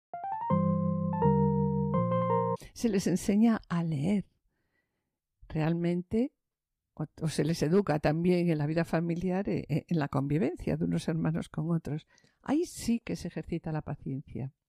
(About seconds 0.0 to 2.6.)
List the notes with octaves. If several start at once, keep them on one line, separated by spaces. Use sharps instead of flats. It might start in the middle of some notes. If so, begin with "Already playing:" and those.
F5
G5
A5
A#5
G2 E3 G3 C5 C6
A5
E2 D3 G3 A#4 A#5
A#2 F3 C5 C6
C5 C6
C6
A#4 A#5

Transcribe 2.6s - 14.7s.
se les enseña a leer. Realmente, o, o se les educa también en la vida familiar, eh, eh, en la convivencia de unos hermanos con otros. Ahí sí que se ejercita la paciencia.